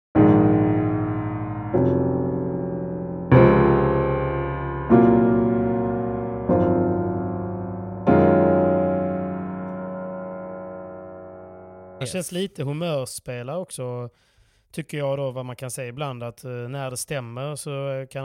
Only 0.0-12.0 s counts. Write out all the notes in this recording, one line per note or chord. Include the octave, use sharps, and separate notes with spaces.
A#1 G#2 D#3 G#3
F1 F2 C3 F#3 C#4
C#2 C3 F3 G#3 C4
C2 A#2 F#3 A#3 F4
G#1 F#2 F3 C4 F4
F#2 D#3 G#3 C#4 F4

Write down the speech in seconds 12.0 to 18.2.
Han känns lite humörspelare också. Tycker jag då vad man kan säga ibland att eh, när det stämmer så kan